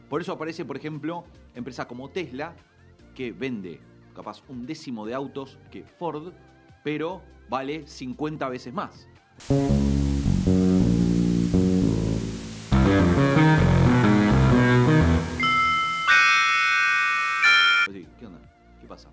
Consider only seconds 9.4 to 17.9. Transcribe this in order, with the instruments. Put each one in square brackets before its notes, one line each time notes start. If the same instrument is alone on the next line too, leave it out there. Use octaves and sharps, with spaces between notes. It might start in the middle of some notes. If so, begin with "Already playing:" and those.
[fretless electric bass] C#3
C#2
F#1
F#2
A#1
F#2
A1
[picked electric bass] C2
G2
F2
C#3
D#3
F1
B2
G#2
C2
B2
D#3
E2
[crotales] E6 C7
D6 F#6 G6 A#6 C#7 D#7
F6 A6 D7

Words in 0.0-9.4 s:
Por eso aparece, por ejemplo, empresas como Tesla, que vende capaz un décimo de autos que Ford, pero vale 50 veces más.